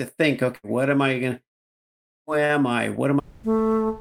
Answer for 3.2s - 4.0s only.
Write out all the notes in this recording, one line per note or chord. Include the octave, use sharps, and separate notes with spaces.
A3